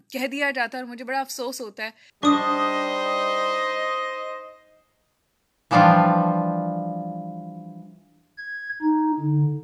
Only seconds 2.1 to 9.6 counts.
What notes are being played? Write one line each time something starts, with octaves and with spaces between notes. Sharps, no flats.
G3 D4 D#4 C5 D#5 C#6 D#6
E3 F3 G3 D4 F4
G#6
D#4
D3